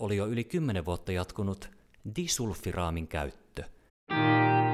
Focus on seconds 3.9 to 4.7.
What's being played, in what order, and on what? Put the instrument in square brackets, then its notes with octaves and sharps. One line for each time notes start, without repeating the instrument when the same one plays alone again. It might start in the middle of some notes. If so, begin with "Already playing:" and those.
[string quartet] A#2 D#3 [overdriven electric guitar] G4